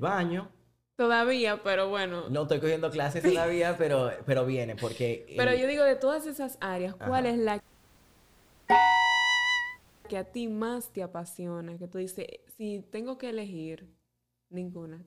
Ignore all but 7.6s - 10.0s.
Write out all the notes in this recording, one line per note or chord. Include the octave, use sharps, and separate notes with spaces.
F#5 A#5 B5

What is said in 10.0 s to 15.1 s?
que a ti más te apasiona? Que tú dices, si tengo que elegir, ninguna,